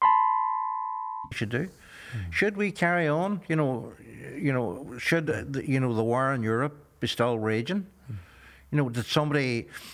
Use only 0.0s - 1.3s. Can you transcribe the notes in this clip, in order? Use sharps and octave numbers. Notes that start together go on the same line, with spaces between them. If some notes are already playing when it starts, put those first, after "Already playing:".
A5 B5 C6